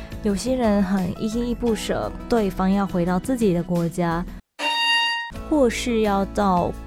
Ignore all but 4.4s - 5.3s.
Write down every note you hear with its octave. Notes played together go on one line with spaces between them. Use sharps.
A#5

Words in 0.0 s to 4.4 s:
有些人很依依不舍，对方要回到自己的国家，